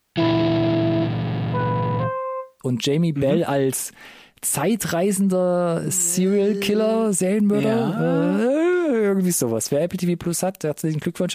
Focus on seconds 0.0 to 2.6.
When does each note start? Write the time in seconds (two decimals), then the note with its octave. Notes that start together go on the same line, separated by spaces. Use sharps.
0.17 A#2 D3 E3 E4
1.53 B4
2.00 C5